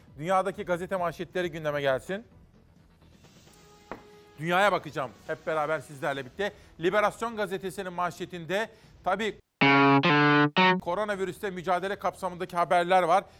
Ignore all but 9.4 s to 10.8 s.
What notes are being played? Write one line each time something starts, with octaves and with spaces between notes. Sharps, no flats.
C#3
F3
D3
F#3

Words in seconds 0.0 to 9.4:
Dünyadaki gazete manşetleri gündeme gelsin. Dünyaya bakacağım hep beraber sizlerle birlikte. Liberasyon gazetesinin manşetinde tabii